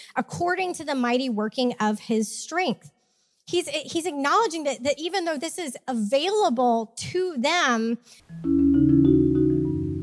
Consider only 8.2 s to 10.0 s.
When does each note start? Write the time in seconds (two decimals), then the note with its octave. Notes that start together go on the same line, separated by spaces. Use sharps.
8.29 E3
8.44 D#2 C#4 E4
8.59 D#2 C#4
8.74 C#3 D#4
8.89 E3 C#4 E4
9.05 D#2 D#4 F#4
9.20 D#2
9.35 C#3 D#4 F#4
9.50 E3
9.65 F#2